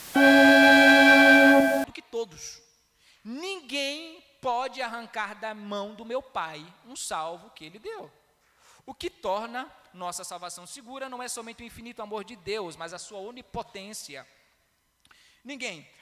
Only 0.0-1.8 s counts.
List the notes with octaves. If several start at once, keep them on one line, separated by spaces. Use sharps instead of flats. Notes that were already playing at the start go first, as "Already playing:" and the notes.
C#4 E5 G5 G#5